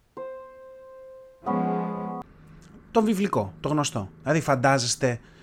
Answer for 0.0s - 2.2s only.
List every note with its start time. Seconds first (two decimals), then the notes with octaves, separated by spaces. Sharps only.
0.17 C5
1.46 F3 G#3 B3 C#4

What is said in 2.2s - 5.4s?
Τον βιβλικό, το γνωστό. Δηλαδή, φαντάζεστε,